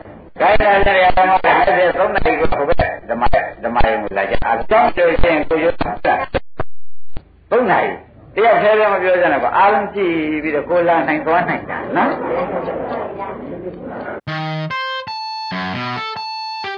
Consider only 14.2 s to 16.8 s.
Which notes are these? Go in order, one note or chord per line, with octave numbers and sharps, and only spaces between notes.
D#3
C5
A5
F#2
B2
A4
A5
G4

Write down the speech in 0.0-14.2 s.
ကိုင်းတယ်လည်းဓမ္မကလည်းသုံးနိုင်ခွဲဟိုဘက်ဓမ္မဓမ္မရေမူလာကြအားကြောင်းတွေ့ချင်းကိုရုပ်တာသုံးနိုင်တယောက်သေးလည်းမပြောကြနဲ့ကွာအားလုံးကြည့်ပြီးတော့ကိုလာနိုင်သွားနိုင်တာနော်ဟမ်